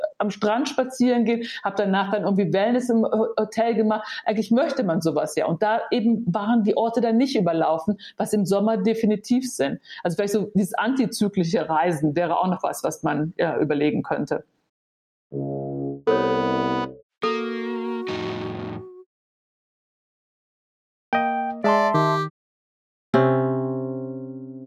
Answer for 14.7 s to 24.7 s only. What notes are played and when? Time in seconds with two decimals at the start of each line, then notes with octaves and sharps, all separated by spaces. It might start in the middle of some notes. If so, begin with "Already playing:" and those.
15.32 C#2 C#3
16.07 C2 B3 A4 C5 C#5
17.23 A#3 F#4 A4
18.08 F2 A2 D#4
21.13 A#3 D#5 G5
21.64 G#3 D5 E5 A5 C6
21.94 D#3 G4
23.14 C3 C4 C#4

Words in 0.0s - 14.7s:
am Strand spazieren gehen, habe danach dann irgendwie Wellness im Hotel gemacht. Eigentlich möchte man sowas ja. Und da eben waren die Orte dann nicht überlaufen, was im Sommer definitiv sind. Also vielleicht so dieses antizyklische Reisen wäre auch noch was, was man ja, überlegen könnte.